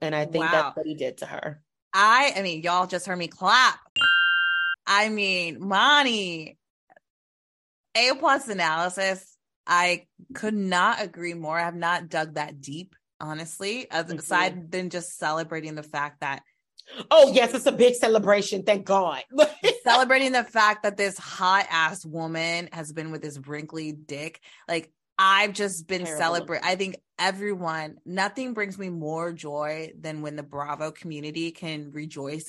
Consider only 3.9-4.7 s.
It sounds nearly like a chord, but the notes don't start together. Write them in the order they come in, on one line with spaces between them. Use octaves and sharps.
F7 G7 F6 G6